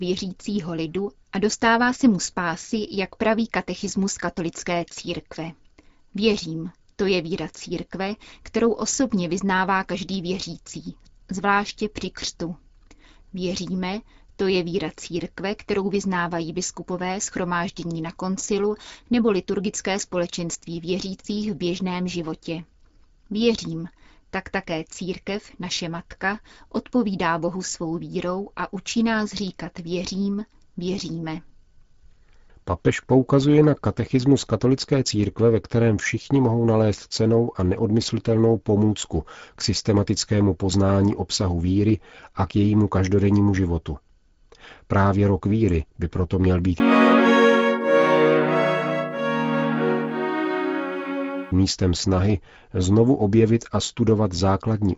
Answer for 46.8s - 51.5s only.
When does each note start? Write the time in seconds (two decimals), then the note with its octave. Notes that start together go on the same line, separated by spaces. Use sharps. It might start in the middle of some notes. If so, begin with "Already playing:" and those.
Already playing: F#3 A#3 C#4
46.89 B4 D#5
47.21 A#4 C#5
47.85 D#3 F#3 B3 A#4 C#5
48.49 C#5 E5
49.13 D#3 A#3 C#4 A#4 C#5
49.77 F#4 A#4
50.09 D#4 F#4
50.42 F#3 C#4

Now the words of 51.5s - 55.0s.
místem snahy znovu objevit a studovat základní